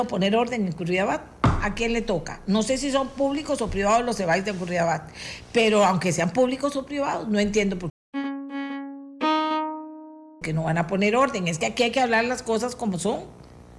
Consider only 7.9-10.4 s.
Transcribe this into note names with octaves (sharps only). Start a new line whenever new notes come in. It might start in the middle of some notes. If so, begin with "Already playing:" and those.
C#4
C#4
D#4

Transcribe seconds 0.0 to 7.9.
poner orden en Curriabat. ¿A quién le toca? No sé si son públicos o privados los Cebáis de Curriabat, pero aunque sean públicos o privados, no entiendo por